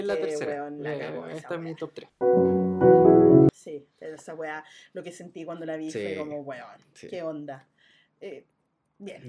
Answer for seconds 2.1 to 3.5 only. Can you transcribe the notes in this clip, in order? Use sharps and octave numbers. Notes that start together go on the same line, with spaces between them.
F#4 B4
F#2 F#3
E2 B2 F#3 F#4 B4
E4 G#4
C#3 F#3 E4